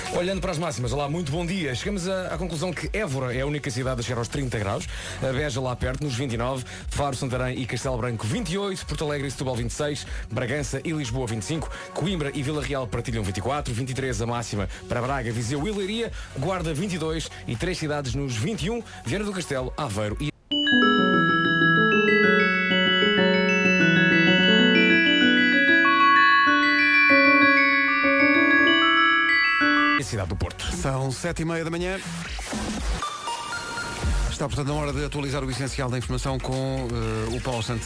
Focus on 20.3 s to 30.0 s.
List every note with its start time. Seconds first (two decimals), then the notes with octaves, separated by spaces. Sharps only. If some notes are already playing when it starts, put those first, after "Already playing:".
20.51 D4 F#7
20.67 G#6
20.72 B3
20.82 G#3 E6
20.98 F#3 E6
21.13 E3 E6
21.29 E3 E6
21.45 E3 G#6
21.61 E3 G#6
21.76 A3 G#6
21.92 G#3 E7
22.08 G#3 B6
22.23 F#3 F#6
22.40 C#7
22.55 C#7
22.70 F#3 F#7
22.86 F#3 F#7
23.02 G#3 C#7
23.18 F#3 A6
23.34 C#7
23.49 E7
23.65 F#3 E7
23.80 E3 F#6
23.96 F#3 G#6
24.11 E3 B6
24.27 F#3 F#7
24.38 F#3
24.43 A3 F#7
24.58 B3 G#6
24.75 E4 D7
24.90 E4 G#6
25.06 D4 F#7
25.21 B3 F#6
25.37 B6
25.52 C#4 G#6
25.68 E4 G#6
25.85 C#6
26.00 C#6
26.16 A6
26.32 C#6
26.46 D4 F#6
26.63 B6
26.79 D7
26.94 D7
27.09 C#4 B6
27.25 D4 D7
27.41 C#4 G#6
27.57 C#7
27.73 G#6
27.88 D6
28.03 C#4 C#7
28.20 D4 C#7
28.34 E4 G#6
28.51 G#6
28.58 D4
28.66 E4 F#7
28.82 E6
28.97 E6
29.13 E6
29.29 B6
29.44 E7
29.61 D4 F#6
29.77 D6